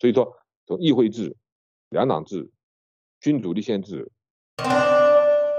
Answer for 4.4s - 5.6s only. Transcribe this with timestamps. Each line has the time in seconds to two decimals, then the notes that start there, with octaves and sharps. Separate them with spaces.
4.59 D#3
4.64 C4
4.70 D4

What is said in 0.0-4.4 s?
所以说，从议会制、两党制、君主立宪制、